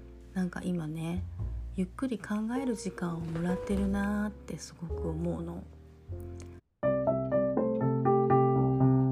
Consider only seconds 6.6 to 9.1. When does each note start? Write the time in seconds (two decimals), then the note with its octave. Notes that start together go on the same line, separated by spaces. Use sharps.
6.83 C2 D5
7.07 C2 E5
7.32 C2 D5
7.57 A3 C5
7.81 C3 A4
8.05 A3 G4
8.30 C3 G4
8.56 C2
8.80 C3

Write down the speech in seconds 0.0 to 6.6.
なんか今ねゆっくり考える時間をもらってるなってすごく思うの。